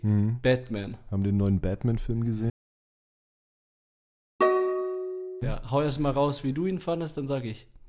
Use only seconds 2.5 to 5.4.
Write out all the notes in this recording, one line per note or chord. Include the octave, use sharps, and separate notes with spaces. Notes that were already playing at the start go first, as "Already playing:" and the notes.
F#4 D#5